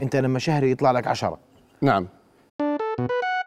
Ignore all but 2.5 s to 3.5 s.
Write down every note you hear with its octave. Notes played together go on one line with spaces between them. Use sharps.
D4
A4
B2
B4
F#5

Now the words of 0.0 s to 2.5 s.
أنت لما شهري يطلع لك عشرة. نعم.